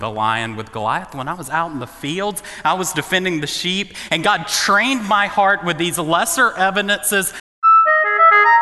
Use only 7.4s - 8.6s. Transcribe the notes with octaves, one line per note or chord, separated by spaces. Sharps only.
E6
D#5
G#4
E5
G#4
A#5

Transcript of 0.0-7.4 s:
the lion with Goliath. When I was out in the fields, I was defending the sheep, and God trained my heart with these lesser evidences